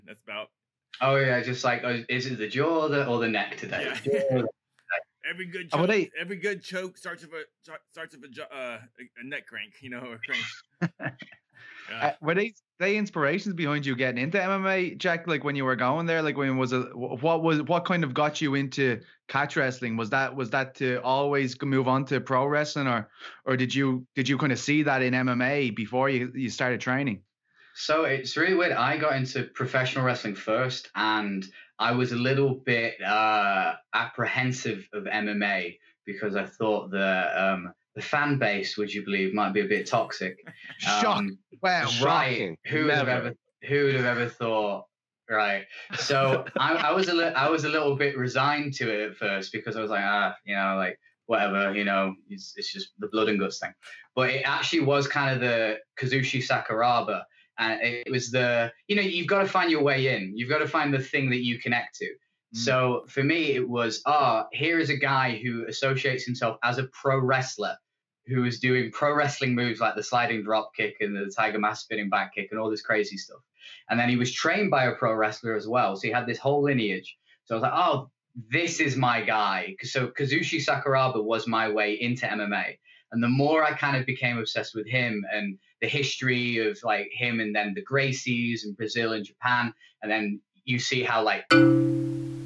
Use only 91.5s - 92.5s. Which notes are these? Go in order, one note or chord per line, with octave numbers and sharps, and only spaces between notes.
C3 D4 E4 C5 E6 F#6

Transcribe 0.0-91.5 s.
That's about. Oh yeah, just like oh, is it the jaw or the, or the neck today? Yeah. every good choke, every good choke starts with a starts with a, uh, a neck crank, you know, or crank. Uh, were they they inspirations behind you getting into MMA, Jack? Like when you were going there, like when was it? What was what kind of got you into catch wrestling? Was that was that to always move on to pro wrestling, or or did you did you kind of see that in MMA before you you started training? So it's really weird. I got into professional wrestling first, and I was a little bit uh, apprehensive of MMA because I thought that um, the fan base, would you believe, might be a bit toxic. Shock! Um, wow, right? Who would have ever? Who would have ever thought? Right. So I, I, was a li- I was a little bit resigned to it at first because I was like, ah, you know, like whatever, you know, it's, it's just the blood and guts thing. But it actually was kind of the Kazushi Sakuraba. And it was the, you know, you've got to find your way in. You've got to find the thing that you connect to. So for me, it was, ah, here is a guy who associates himself as a pro wrestler who is doing pro wrestling moves like the sliding drop kick and the tiger mask spinning back kick and all this crazy stuff. And then he was trained by a pro wrestler as well. So he had this whole lineage. So I was like, oh, this is my guy. So Kazushi Sakuraba was my way into MMA. And the more I kind of became obsessed with him and the history of like him and then the Gracies and Brazil and Japan, and then you see how like